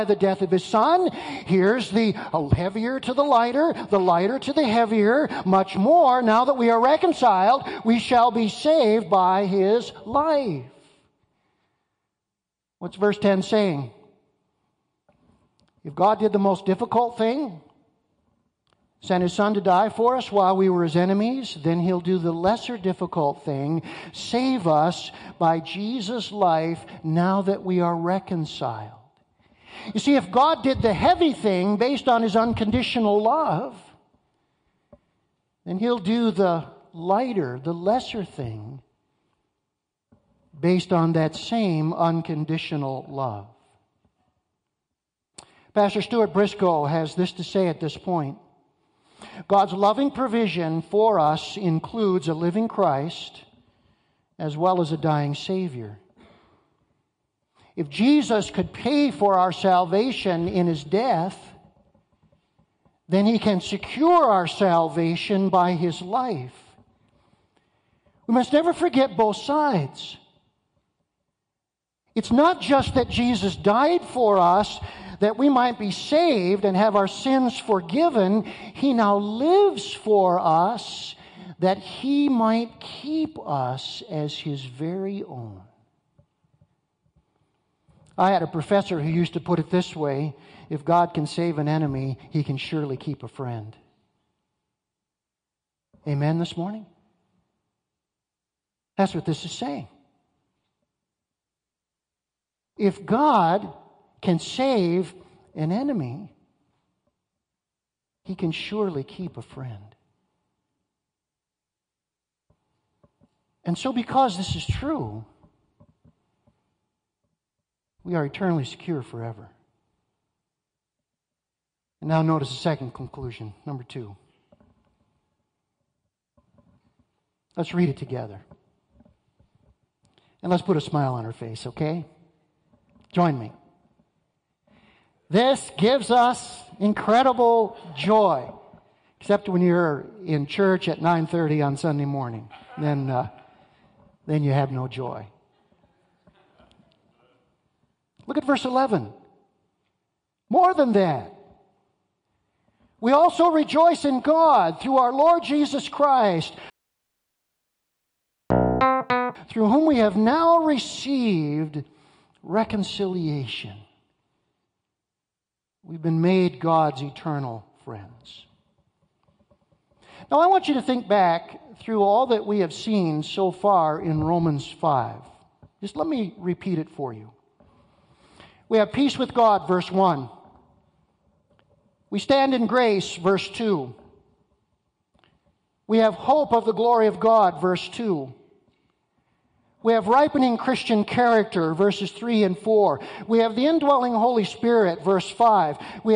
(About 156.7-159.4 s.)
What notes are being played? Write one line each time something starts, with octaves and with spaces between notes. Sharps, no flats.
B1
C4
B3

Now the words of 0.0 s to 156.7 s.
the death of his son. Here's the heavier to the lighter, the lighter to the heavier. Much more, now that we are reconciled, we shall be saved by his life. What's verse 10 saying? If God did the most difficult thing, sent his son to die for us while we were his enemies, then he'll do the lesser difficult thing, save us by Jesus' life now that we are reconciled. You see, if God did the heavy thing based on his unconditional love, then he'll do the lighter, the lesser thing based on that same unconditional love. Pastor Stuart Briscoe has this to say at this point. God's loving provision for us includes a living Christ as well as a dying Savior. If Jesus could pay for our salvation in his death, then he can secure our salvation by his life. We must never forget both sides. It's not just that Jesus died for us that we might be saved and have our sins forgiven, He now lives for us that He might keep us as His very own. I had a professor who used to put it this way if God can save an enemy, He can surely keep a friend. Amen this morning? That's what this is saying. If God can save an enemy, he can surely keep a friend. And so, because this is true, we are eternally secure forever. And now, notice the second conclusion, number two. Let's read it together. And let's put a smile on her face, okay? Join me. This gives us incredible joy, except when you're in church at 9:30 on Sunday morning. Then, uh, then you have no joy. Look at verse 11. More than that, we also rejoice in God through our Lord Jesus Christ,